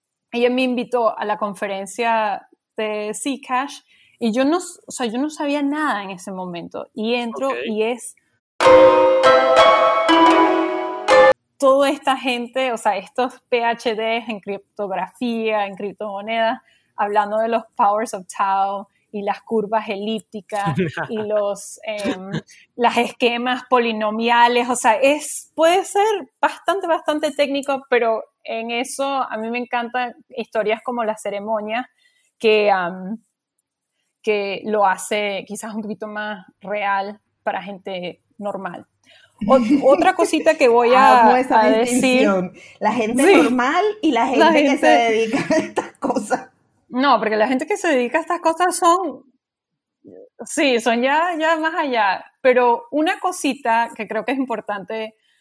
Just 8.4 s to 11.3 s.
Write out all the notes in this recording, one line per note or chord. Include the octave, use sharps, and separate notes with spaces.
B2 D#4 C5
C4 C5 E5
D#5 E5 G5 C#6
E4 G4
G#3 F#4
G#4 C5 D5